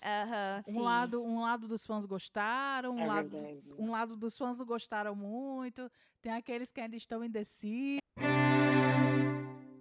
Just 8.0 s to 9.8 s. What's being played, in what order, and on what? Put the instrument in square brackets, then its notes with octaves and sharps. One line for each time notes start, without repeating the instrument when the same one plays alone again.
[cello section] C3 C4 D4